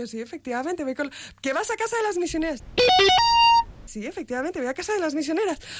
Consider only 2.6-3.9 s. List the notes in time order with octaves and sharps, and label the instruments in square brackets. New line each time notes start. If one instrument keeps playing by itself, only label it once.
[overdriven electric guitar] B4
F#5
G4
F#5
A#5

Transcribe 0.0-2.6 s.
Y yo, sí, efectivamente, voy con... ¿Que vas a casa de las misioneras?